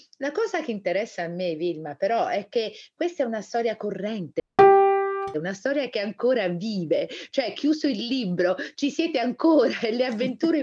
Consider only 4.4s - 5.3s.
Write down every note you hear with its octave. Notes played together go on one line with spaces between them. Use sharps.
G4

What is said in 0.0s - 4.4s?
La cosa che interessa a me, Vilma, però, è che questa è una storia corrente,